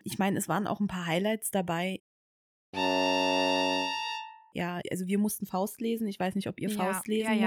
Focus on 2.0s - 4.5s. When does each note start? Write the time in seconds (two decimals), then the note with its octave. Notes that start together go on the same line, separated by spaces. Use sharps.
2.75 F#2 A5 A#5